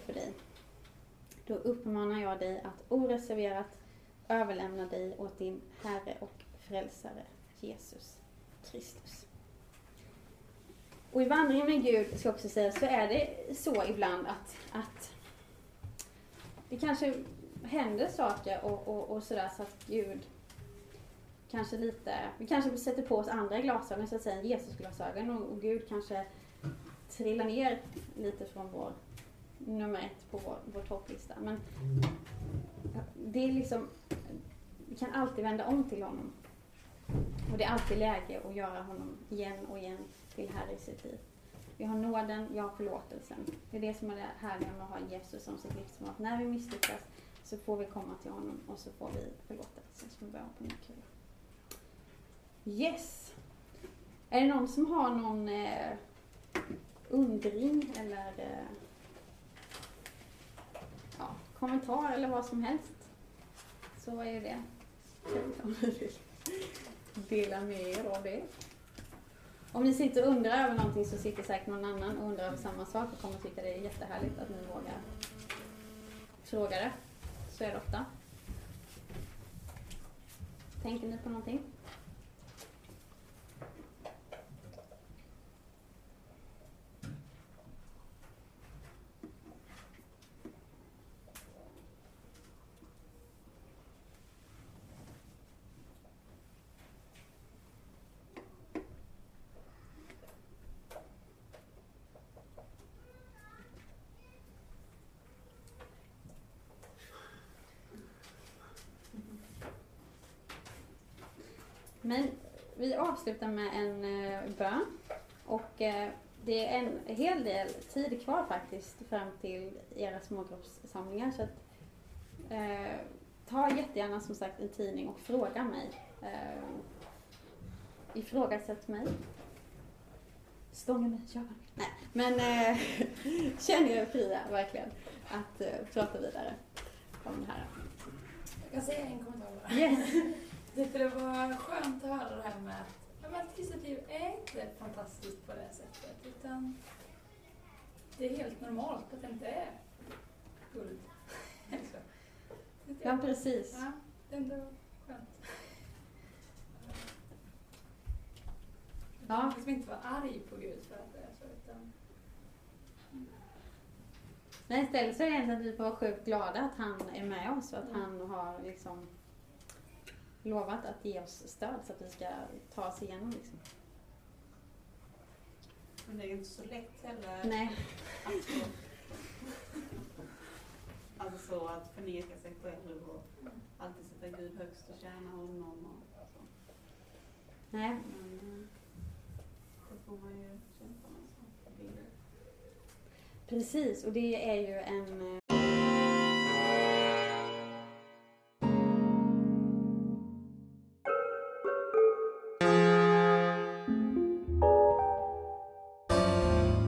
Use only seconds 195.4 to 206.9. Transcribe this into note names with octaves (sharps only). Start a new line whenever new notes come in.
D#2 C4 F4 B5
A#2 C#3
F2 C#3 G#3 A#3 C#4 A#5
A#4 B4 C#5 G5
G4 B4 C#5
A4 G5
F3 G#4
A3 C4
F4
D#2
G#4 B4 D5 G#5 A#5
G5
F#2 F3 C#4 E4 D5
D#2 G#2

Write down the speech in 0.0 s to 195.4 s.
för dig. Då uppmanar jag dig att oreserverat överlämna dig åt din Herre och Frälsare Jesus. Kristus. Och i vandringen med Gud, ska jag också säga, så är det så ibland att, att det kanske händer saker och, och, och sådär så att Gud kanske lite, vi kanske sätter på oss andra glasögon, så att säga, Jesusglasögon och, och Gud kanske trillar ner lite från vår nummer ett på vår, vår topplista. Men det är liksom, vi kan alltid vända om till honom. Och det är alltid läge att göra honom igen och igen till Herre i sitt liv. Vi har nåden, vi har förlåtelsen. Det är det som är det härliga med att ha Jesus som sitt livsmat. När vi misslyckas så får vi komma till honom och så får vi förlåtelse. Så vi börjar på nytt kula. Yes! Är det någon som har någon eh, undring eller eh, ja, kommentar eller vad som helst? Så är ju det. Dela med er av det. Om ni sitter och undrar över någonting så sitter säkert någon annan och undrar över samma sak och kommer tycka det är jättehärligt att ni vågar fråga det. Så är det ofta. Tänker ni på någonting? Men vi avslutar med en eh, bön. Och eh, det är en hel del tid kvar faktiskt fram till era smågruppssamlingar. Så att, eh, ta jättegärna som sagt en tidning och fråga mig. Eh, ifrågasätt mig. Stånga mig, gör. Nej, men eh, känn er fria verkligen att eh, prata vidare om det här. Jag kan säga en kommentar bara. Yes. Det var skönt att höra det här med att ja, men ett kristet liv är inte fantastiskt på det sättet. Utan det är helt normalt att det inte är guld. Ja, precis. Ja, det är ändå skönt. Ja. Man liksom inte vara arg på Gud för att det är så. Utan, Nej, istället så är det att vi vara sjukt glada att han är med oss och att han har liksom lovat att ge oss stöd så att vi ska ta oss igenom liksom. Men det är ju inte så lätt heller Nej, alltså så att förneka sig själv och alltid sätta Gud högst och tjäna honom och så. nej. Men eh, det får man ju kämpa med. Precis, och det är ju en,